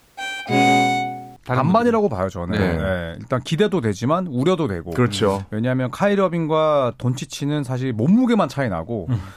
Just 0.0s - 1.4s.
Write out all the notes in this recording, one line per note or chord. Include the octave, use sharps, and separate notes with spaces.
G5
B2 G#3 C#4 F#5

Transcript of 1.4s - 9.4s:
반반이라고 봐요 저는. 네. 네. 일단 기대도 되지만 우려도 되고. 그렇죠. 왜냐하면 카이리 어빙과 돈치치는 사실 몸무게만 차이 나고 음.